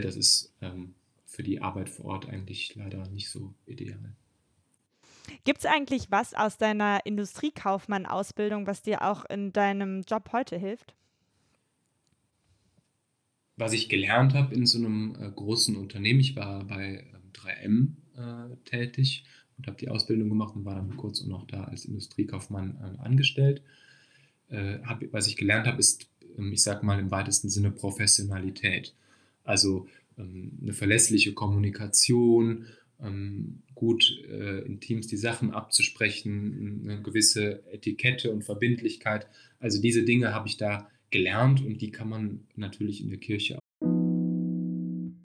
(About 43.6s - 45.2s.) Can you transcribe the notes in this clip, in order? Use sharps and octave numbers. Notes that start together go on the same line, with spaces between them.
F3 B3 D#4